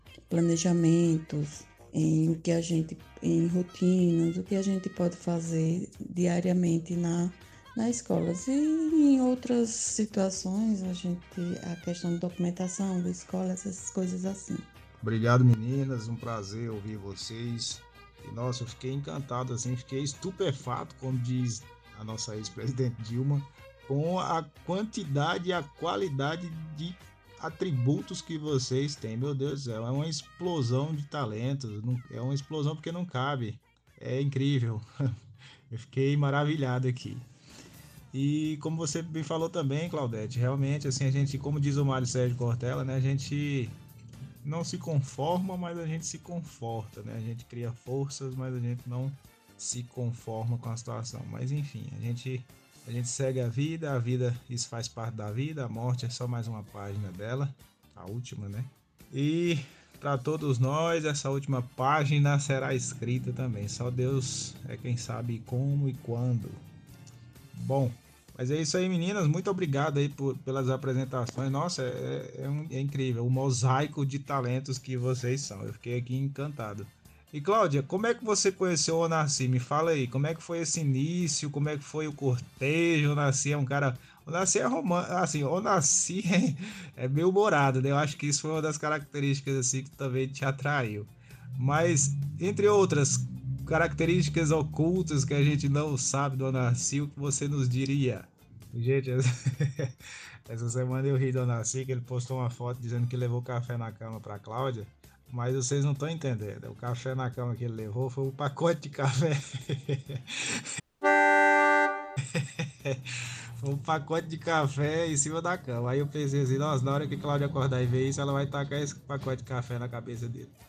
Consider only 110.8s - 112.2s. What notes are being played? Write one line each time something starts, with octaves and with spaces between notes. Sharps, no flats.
D4 G4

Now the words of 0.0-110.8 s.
planejamentos, em o que a gente, em rotinas, o que a gente pode fazer diariamente na na escola. E em outras situações, a gente a questão de documentação da escola, essas coisas assim. Obrigado, meninas, um prazer ouvir vocês. E nossa, eu fiquei encantado assim, fiquei estupefato, como diz a nossa ex-presidente Dilma, com a quantidade e a qualidade de atributos que vocês têm. Meu Deus do céu, é uma explosão de talentos. É uma explosão porque não cabe. É incrível. Eu fiquei maravilhado aqui. E como você me falou também, Claudete, realmente, assim, a gente, como diz o Mário Sérgio Cortella, né, a gente não se conforma, mas a gente se conforta, né? A gente cria forças, mas a gente não se conforma com a situação. Mas enfim, a gente a gente segue a vida, a vida, isso faz parte da vida, a morte é só mais uma página dela, a última, né? E para todos nós, essa última página será escrita também. Só Deus é quem sabe como e quando. Bom, mas é isso aí, meninas. Muito obrigado aí por, pelas apresentações. Nossa, é, é, um, é incrível o mosaico de talentos que vocês são. Eu fiquei aqui encantado. E Cláudia, como é que você conheceu o Onassi? Me fala aí, como é que foi esse início? Como é que foi o cortejo? O Onassi é um cara. O Onassi é romântico. Assim, o Onassi é, é meio humorado, né? Eu acho que isso foi uma das características assim que também te atraiu. Mas, entre outras características ocultas que a gente não sabe do Onassi, o que você nos diria? Gente, essa semana eu ri do Onassi, que ele postou uma foto dizendo que levou café na cama para Cláudia. Mas vocês não estão entendendo. O café na cama que ele levou foi um pacote de café.